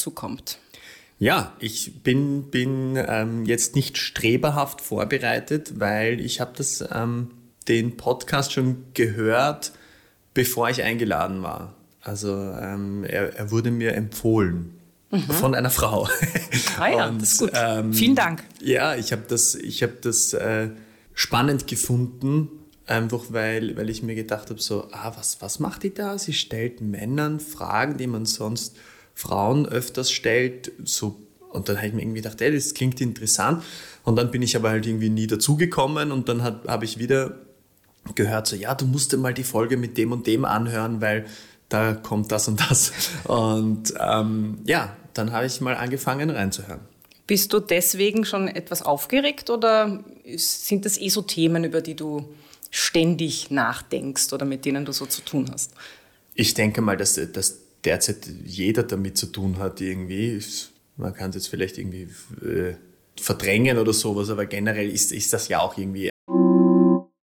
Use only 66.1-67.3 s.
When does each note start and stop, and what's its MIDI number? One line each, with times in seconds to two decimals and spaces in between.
66.30 66.95 54
66.30 66.95 60
66.30 66.95 64
66.30 66.95 65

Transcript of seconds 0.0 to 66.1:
zukommt. Ja, ich bin, bin ähm, jetzt nicht streberhaft vorbereitet, weil ich habe das ähm, den Podcast schon gehört, bevor ich eingeladen war. Also ähm, er, er, wurde mir empfohlen mhm. von einer Frau. Ah ja, Und, das ist gut. Ähm, Vielen Dank. Ja, ich habe das, ich hab das äh, spannend gefunden, einfach weil, weil ich mir gedacht habe, so, ah, was, was macht die da? Sie stellt Männern Fragen, die man sonst Frauen öfters stellt, so und dann habe ich mir irgendwie gedacht, ey, das klingt interessant. Und dann bin ich aber halt irgendwie nie dazugekommen und dann habe ich wieder gehört, so, ja, du musst dir mal die Folge mit dem und dem anhören, weil da kommt das und das. Und ähm, ja, dann habe ich mal angefangen reinzuhören. Bist du deswegen schon etwas aufgeregt oder sind das eh so Themen, über die du ständig nachdenkst oder mit denen du so zu tun hast? Ich denke mal, dass, dass derzeit jeder damit zu tun hat irgendwie. Man kann es jetzt vielleicht irgendwie äh, verdrängen oder sowas, aber generell ist, ist das ja auch irgendwie